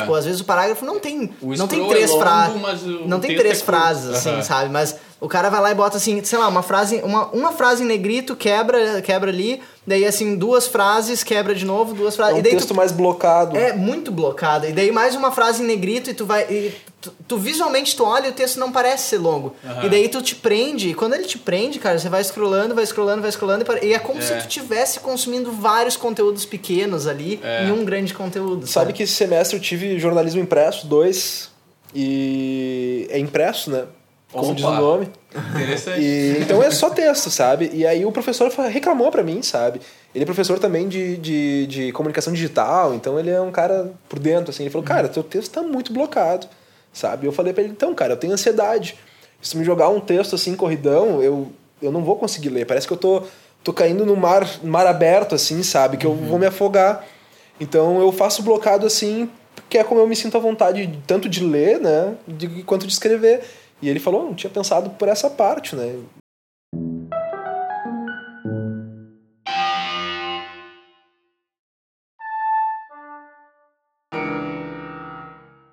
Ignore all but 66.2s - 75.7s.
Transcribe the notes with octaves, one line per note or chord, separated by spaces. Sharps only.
E2
E5
G4
F#5
G#5
A#3
F#6
A2
F4 G5
A5
D4
C#2 E3 D4 A#4 C#7 D7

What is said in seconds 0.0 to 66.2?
Tipo, às vezes o parágrafo não tem, o não tem três é frases, não tem três é frases assim, uhum. sabe? Mas o cara vai lá e bota assim, sei lá, uma frase, uma, uma frase em negrito, quebra, quebra ali, daí assim, duas frases, quebra de novo, duas frases. É um texto tu... mais blocado. É, muito blocado. E daí mais uma frase em negrito e tu vai. E tu, tu, visualmente tu olha e o texto não parece ser longo. Uhum. E daí tu te prende. E quando ele te prende, cara, você vai scrollando, vai scrollando, vai scrollando. E é como é. se tu tivesse consumindo vários conteúdos pequenos ali é. em um grande conteúdo. Sabe, sabe que esse semestre eu tive jornalismo impresso, dois. E é impresso, né? Como Opa. diz o nome. Interessante. E, então é só texto, sabe? E aí o professor reclamou para mim, sabe? Ele é professor também de, de, de, comunicação digital, então ele é um cara por dentro, assim. Ele falou, cara, teu texto tá muito blocado, sabe? Eu falei para ele, então, cara, eu tenho ansiedade. Se me jogar um texto assim, corridão, eu, eu não vou conseguir ler. Parece que eu tô, tô caindo no mar, mar aberto, assim, sabe? Que eu vou me afogar. Então eu faço blocado assim, que é como eu me sinto à vontade tanto de ler, né? De, quanto de escrever. E ele falou, não tinha pensado por essa parte, né?